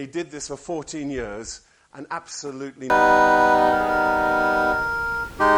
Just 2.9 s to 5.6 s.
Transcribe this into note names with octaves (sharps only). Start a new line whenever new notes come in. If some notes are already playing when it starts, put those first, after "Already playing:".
Already playing: G3 B3 D#4 B4
A#4
G#4
A#4
G#3 D#4 G4